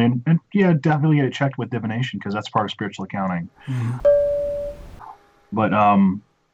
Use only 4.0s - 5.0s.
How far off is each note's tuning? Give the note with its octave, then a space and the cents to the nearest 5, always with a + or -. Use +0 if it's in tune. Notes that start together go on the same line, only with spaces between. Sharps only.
D5 -30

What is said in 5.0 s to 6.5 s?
But um,